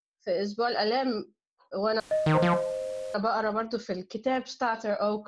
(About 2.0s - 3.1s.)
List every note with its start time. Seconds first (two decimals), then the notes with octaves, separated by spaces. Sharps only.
2.11 D#5
2.26 D#3
2.34 C5
2.42 F3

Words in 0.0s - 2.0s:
Isbal Alem,